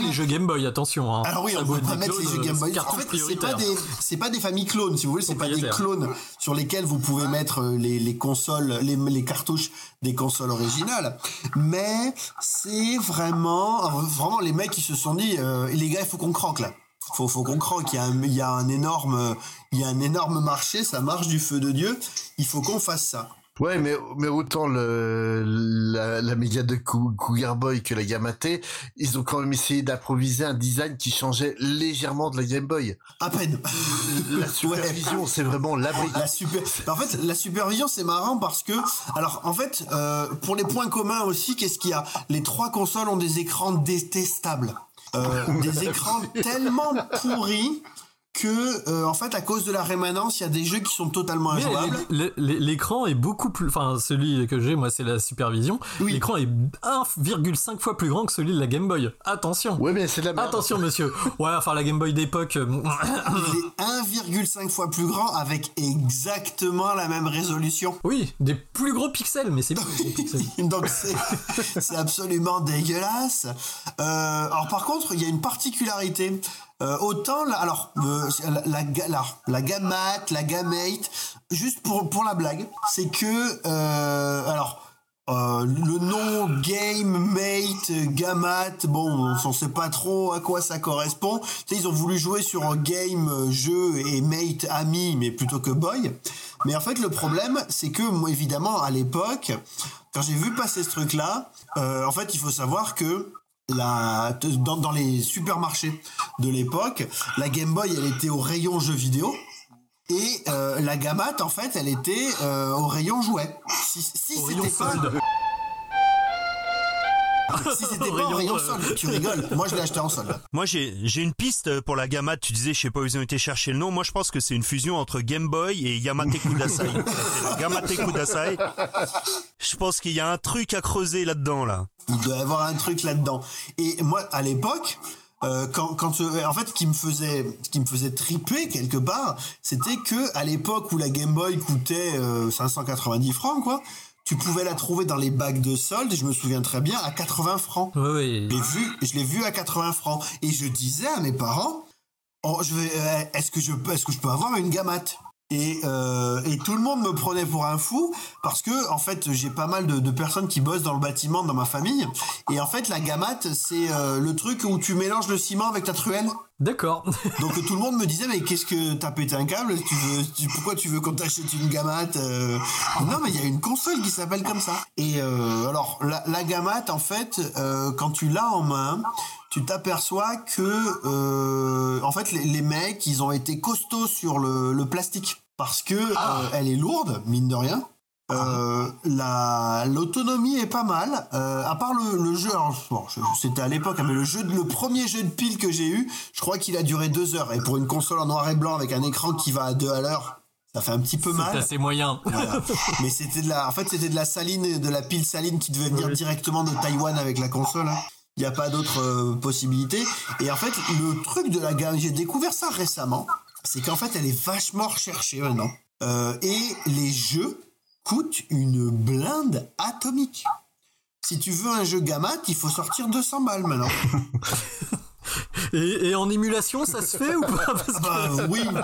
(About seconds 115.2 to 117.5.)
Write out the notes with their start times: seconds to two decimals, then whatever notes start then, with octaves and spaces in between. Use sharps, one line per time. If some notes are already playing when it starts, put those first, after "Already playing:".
Already playing: A5
115.92 G5
116.30 F5
116.67 F5
117.04 G5